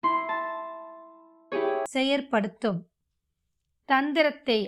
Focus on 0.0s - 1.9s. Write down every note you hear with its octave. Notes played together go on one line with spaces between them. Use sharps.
E4 C6
A5
E4 G4 G#4 C#5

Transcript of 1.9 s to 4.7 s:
செயற்படுத்தும். தந்திரத்தை